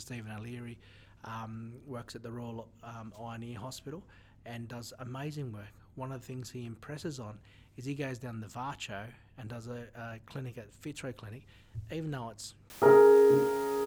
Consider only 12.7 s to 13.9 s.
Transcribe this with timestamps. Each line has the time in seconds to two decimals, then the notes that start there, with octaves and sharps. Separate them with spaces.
12.82 C#3 G#4 A#4
13.30 C#3